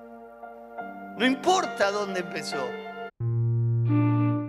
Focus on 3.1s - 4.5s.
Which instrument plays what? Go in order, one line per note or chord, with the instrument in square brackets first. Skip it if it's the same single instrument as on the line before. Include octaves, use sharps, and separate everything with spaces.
[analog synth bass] A#2
[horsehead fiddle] D4